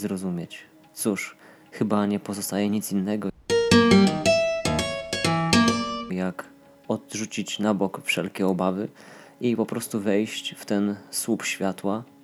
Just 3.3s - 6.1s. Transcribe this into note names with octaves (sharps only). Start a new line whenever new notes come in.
A#4
A#3
G3
D#3
E5
D#2
C#5
C#5
E3
A#3
D5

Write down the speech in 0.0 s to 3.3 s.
zrozumieć. Cóż, chyba nie pozostaje nic innego